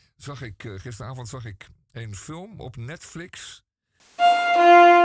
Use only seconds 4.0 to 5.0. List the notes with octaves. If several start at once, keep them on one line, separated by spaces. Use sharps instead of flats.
F5
F4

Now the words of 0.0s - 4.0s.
zag ik, eh, gisteravond zag ik een film op Netflix.